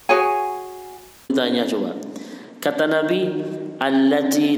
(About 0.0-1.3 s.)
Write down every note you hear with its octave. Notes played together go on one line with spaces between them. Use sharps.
F#4 G#4 C#5 G#5